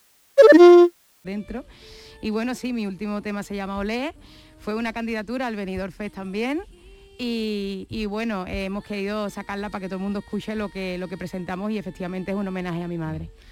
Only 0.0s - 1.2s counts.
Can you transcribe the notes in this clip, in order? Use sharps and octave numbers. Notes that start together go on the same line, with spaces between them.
C#5
A4
D5
D#4
F4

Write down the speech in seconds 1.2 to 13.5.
dentro. Y bueno, sí, mi último tema se llama Olé. Fue una candidatura al Benidorm Fest también. Y, bueno, eh, hemos querido sacarla para que todo el mundo escuche lo que, lo que presentamos y efectivamente es un homenaje a mi madre.